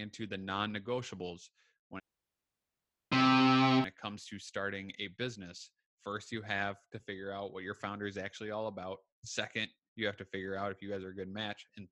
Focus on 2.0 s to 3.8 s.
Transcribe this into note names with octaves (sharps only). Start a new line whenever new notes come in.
C3